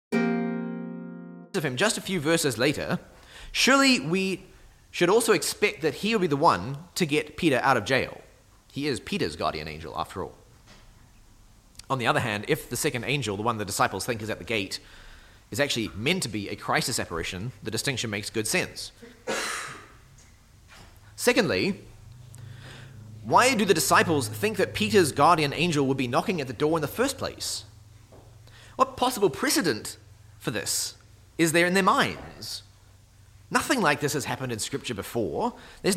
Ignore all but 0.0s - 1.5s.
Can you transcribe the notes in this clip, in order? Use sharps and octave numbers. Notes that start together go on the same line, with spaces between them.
F3 A#3 C4 G4 A#4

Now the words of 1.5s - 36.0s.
of him just a few verses later, surely we should also expect that he will be the one to get Peter out of jail. He is Peter's guardian angel, after all. On the other hand, if the second angel, the one the disciples think is at the gate, is actually meant to be a crisis apparition, the distinction makes good sense. Secondly, why do the disciples think that Peter's guardian angel would be knocking at the door in the first place? What possible precedent for this is there in their minds? Nothing like this has happened in Scripture before. There's